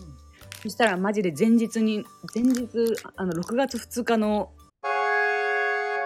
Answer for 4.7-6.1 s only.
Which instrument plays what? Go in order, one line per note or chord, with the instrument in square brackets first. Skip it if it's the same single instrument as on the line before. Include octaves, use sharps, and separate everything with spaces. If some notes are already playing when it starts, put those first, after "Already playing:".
[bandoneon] G#4 C#5 F5 F#5 G#5 C#6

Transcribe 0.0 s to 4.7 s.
そしたらマジで前日に前日 あの6月2日の